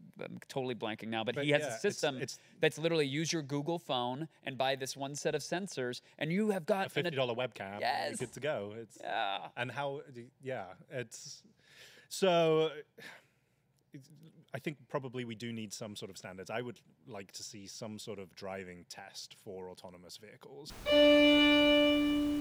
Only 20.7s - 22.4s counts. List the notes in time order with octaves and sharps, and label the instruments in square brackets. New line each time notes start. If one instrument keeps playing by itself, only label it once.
[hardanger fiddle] D4 D5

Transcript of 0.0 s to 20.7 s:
I'm totally blanking now. But, But he has yeah, a system it's- that's literally use your Google phone and buy this one set of sensors, and you have got a fifty dollar webcam. Yes. you're good to go. It's Yeah. and how yeah, it's so. I think probably we do need some sort of standards. I would like to see some sort of driving test for autonomous vehicles.